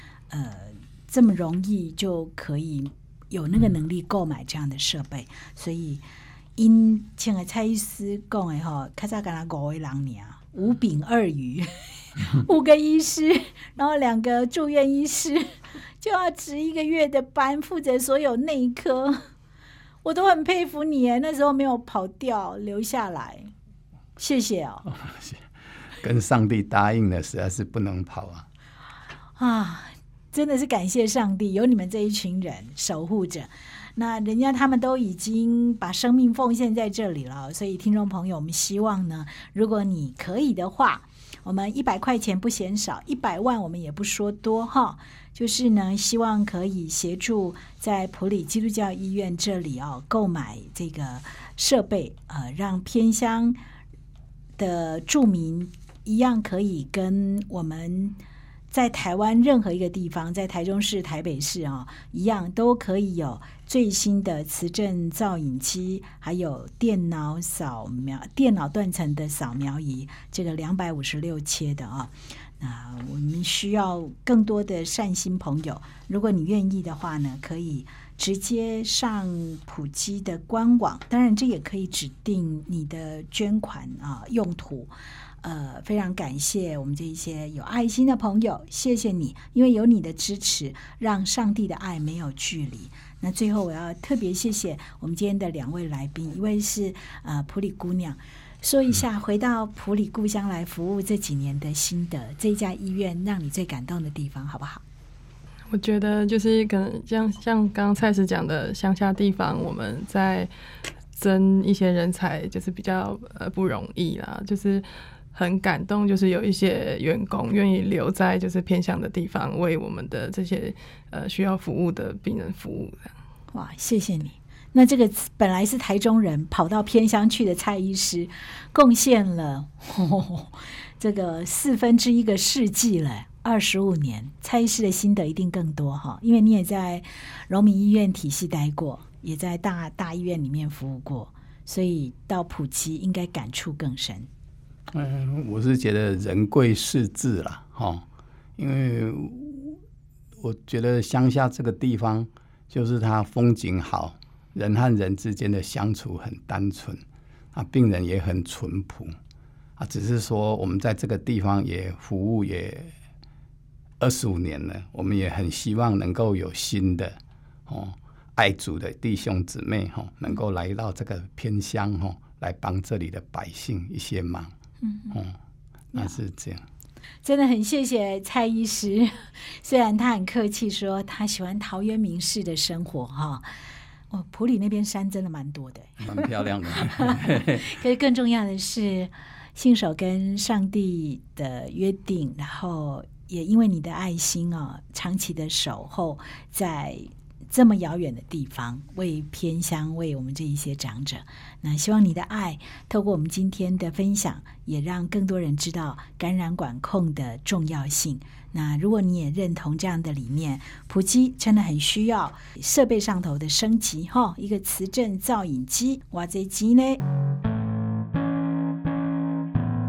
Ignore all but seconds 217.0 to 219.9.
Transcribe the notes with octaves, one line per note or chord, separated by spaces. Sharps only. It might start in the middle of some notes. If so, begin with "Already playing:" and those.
Already playing: C#3 F#3 C#4
A2 E3 A3
E3 C#4
E3 C#4
A2 E3 B3